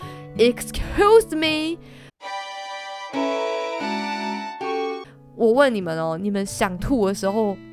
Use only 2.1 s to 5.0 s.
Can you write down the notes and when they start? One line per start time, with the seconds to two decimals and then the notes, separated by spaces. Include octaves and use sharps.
2.23 D5 G5 B5
3.13 C#4 E4 A4 B4 E5 A#5 D7
3.80 G#3 C#4 D4 F#4 F#5 A5
4.61 C#4 F#4 G4 A4 C#6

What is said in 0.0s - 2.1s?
Excuse me。